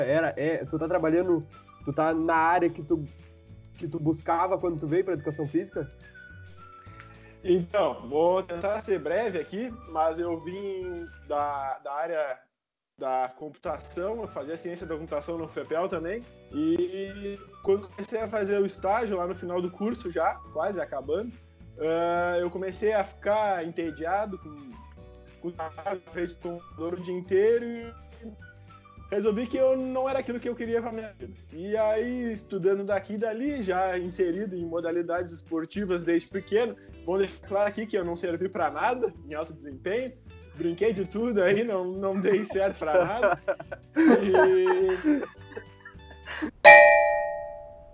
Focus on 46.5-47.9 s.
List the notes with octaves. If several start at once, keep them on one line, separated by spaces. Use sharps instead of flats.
D5 E5 G#5 A#6 B6 D7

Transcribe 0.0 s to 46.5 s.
Era, é, tu tá trabalhando, tu tá na área que tu, que tu buscava quando tu veio para a educação física? Então, vou tentar ser breve aqui, mas eu vim da, da área da computação, eu fazia ciência da computação no FEPEL também. E quando comecei a fazer o estágio lá no final do curso já, quase acabando, uh, eu comecei a ficar entediado com, com a frente do computador o dia inteiro e resolvi que eu não era aquilo que eu queria para minha vida. E aí, estudando daqui e dali, já inserido em modalidades esportivas desde pequeno, vou deixar claro aqui que eu não servi para nada em alto desempenho, brinquei de tudo aí, não, não dei certo pra nada. E...